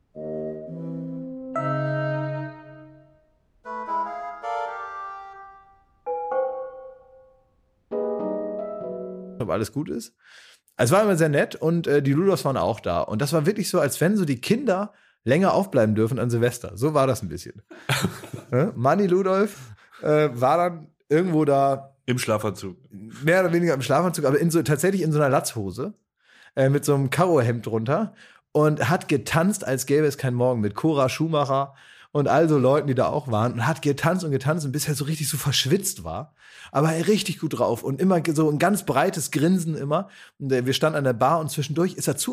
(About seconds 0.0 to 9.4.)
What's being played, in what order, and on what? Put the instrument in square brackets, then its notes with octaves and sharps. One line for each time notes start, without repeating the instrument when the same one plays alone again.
[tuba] D#2 [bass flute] D#5
[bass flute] E3 [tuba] C4
[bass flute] C#3 [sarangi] D#4 [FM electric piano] E5
[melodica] A3 B4
G#3 E4
G#4 F5
A4 A#4 D5 F5
G4
[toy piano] B4 G#5
C5 G5 C#6
[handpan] A#3 G4 G#4 B4 D#5
G3 D#4 D#5
E5
F#3 B4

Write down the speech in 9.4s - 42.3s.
ob alles gut ist. Es war immer sehr nett und äh, die Ludolfs waren auch da. Und das war wirklich so, als wenn so die Kinder länger aufbleiben dürfen an Silvester. So war das ein bisschen. ja? Manni Ludolf äh, war dann irgendwo da. Im Schlafanzug. Mehr oder weniger im Schlafanzug, aber in so, tatsächlich in so einer Latzhose. Äh, mit so einem Karohemd drunter. Und hat getanzt, als gäbe es keinen Morgen mit Cora Schumacher und all so Leuten, die da auch waren und hat getanzt und getanzt und bisher so richtig so verschwitzt war. Aber er richtig gut drauf und immer so ein ganz breites Grinsen immer. Und wir standen an der Bar und zwischendurch ist er zu